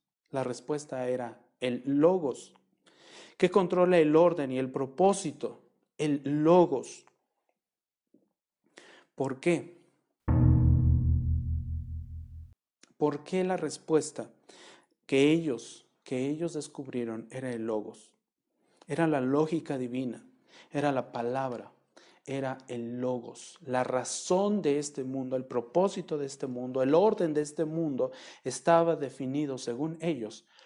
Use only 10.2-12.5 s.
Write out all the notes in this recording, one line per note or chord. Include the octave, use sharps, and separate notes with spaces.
E1 D#2 B2 D#3